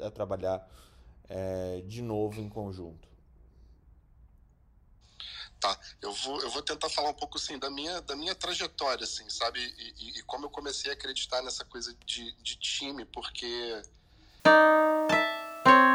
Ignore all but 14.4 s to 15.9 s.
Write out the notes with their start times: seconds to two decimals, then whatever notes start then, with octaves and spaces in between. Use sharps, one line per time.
14.45 D#4 D5
15.09 E5 A5
15.65 C4 C#5